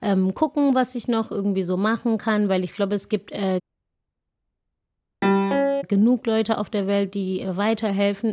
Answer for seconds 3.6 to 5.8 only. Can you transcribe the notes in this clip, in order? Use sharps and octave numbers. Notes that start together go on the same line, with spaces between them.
G3
C#4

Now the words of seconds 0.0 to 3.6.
Ähm, gucken, was ich noch irgendwie so machen kann, weil ich glaube, es gibt äh,